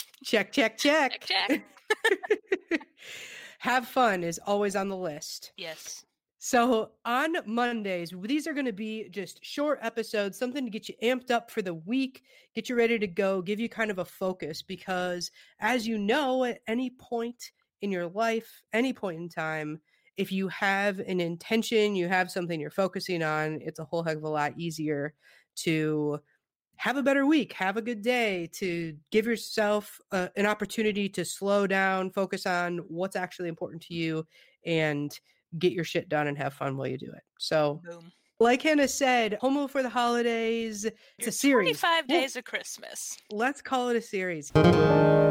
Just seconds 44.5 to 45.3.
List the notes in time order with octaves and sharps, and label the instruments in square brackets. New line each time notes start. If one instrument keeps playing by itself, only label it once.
[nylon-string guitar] D#3 [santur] G#3
[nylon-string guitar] F3
D#3
[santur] D4